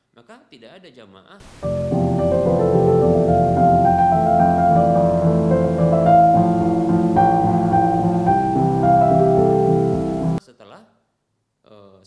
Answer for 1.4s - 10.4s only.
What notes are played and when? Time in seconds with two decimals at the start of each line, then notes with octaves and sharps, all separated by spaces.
1.63 F1 D5
1.91 E2 C3 F3
2.18 F1 D5
2.32 C5
2.46 E2 C3 F3 B4
2.59 A4
2.73 F1 G4
2.87 A4
3.01 E2 C3 F3 D5
3.15 E5
3.28 F1 F5
3.56 E2 C3 F3 F5
3.84 F2 G5
3.98 G5
4.11 E3 A3 E5
4.26 F5
4.39 F2 G5
4.58 F5
4.67 E3 A3
4.76 D5
4.95 F2 D5
5.22 E3 A3
5.50 F2 C5
5.64 C5
5.78 E3 A3 D5
5.92 E5
6.05 A1 F5
6.34 A2 F3
6.60 A1
6.89 A2 F3
7.16 A1 G5
7.44 A2 F3
7.72 A1 G5
7.99 A2 F3
8.26 C2 G5
8.55 C3 E3
8.83 C2 F5
9.01 E5
9.11 C3 E3
9.20 G4
9.37 C2 A4
9.65 C3 E3
9.93 C2
10.21 C3 E3